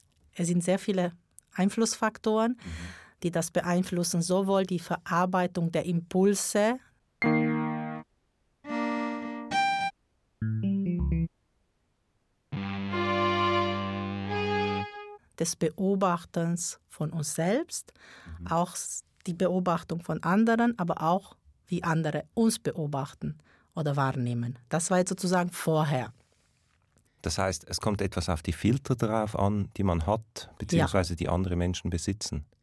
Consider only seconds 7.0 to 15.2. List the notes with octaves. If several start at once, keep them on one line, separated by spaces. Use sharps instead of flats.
D#3 A#3 C7
A#3 D4
G5
A2
G3
F3
C#2
E3
D2 G2
F4 D5
G#4